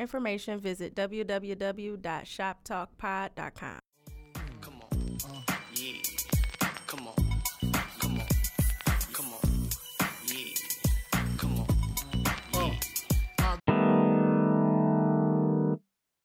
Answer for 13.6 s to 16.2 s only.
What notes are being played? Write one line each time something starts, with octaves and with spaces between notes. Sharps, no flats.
D#3 G3 A3 B3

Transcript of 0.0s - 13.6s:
information, visit www.shoptalkpod.com. Come on. Yeah. Come on. Come on. Come on. Yeah. Come on. Uh, I